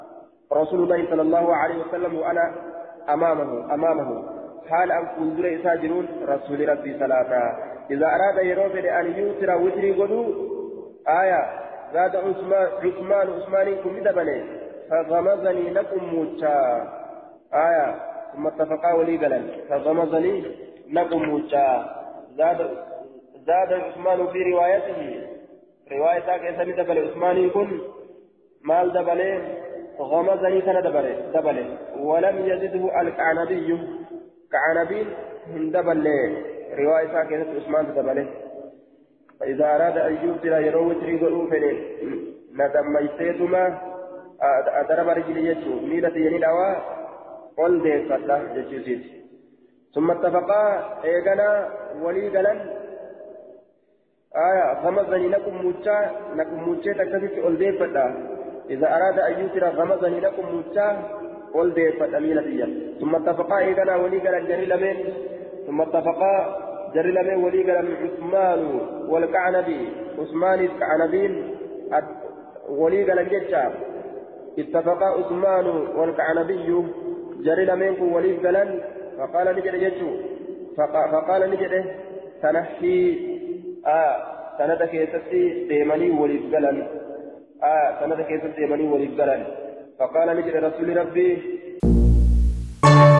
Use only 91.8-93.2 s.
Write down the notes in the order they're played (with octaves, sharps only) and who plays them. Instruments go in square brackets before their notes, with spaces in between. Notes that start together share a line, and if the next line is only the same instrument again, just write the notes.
[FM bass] A#1
[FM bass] D3 [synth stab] D5 A5 C#6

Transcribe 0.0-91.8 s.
رسول الله صلى الله عليه وسلم وأنا أمامه أمامه. حال أن فنزل إساجرون رسول ربي صلاة إذا أراد يروف أن يوتر وتري قدو آية زاد عثمان عثمان عثمان كن دبني فغمزني لكم موتا. آية ثم اتفقا ولي قلن فغمزني لكم موتا. زاد زاد عثمان في روايته رواية كيسا دبل عثمان كن مال دبلي غمزني سنة دبلي دبلي. ولم يزده الكعنبي كعنبين هندبل رواية كانت عثمان دبله فإذا أراد أن يبدل يروي تريد الأوفل ندميتهما أدرب رجلي يجو. ميلة يني دوا قل دي فتح يجوزيت ثم اتفقا. إيغانا ولي قلن آية غمزني لكم موجا لكم موجا تكتب قل دي فتح. إذا أراد أن يبدل غمزني لكم موجا قل دي فتح ميلة ثم اتفقا إيغانا ولي قلن جري لمن؟ ثم اتفقا جري لمن ولي قلن عثمان والكعنبي عثمان الكعنبين ولي قلن جتشا اتفقا عثمان والكعنبي جري لمن ولي قلن فقال نجد جتشو فقال نجد تنحي. آه سنة كيستي ديمني ولي قلن آه سنة كيستي ديمني ولي قلن فقال نجد رسول ربي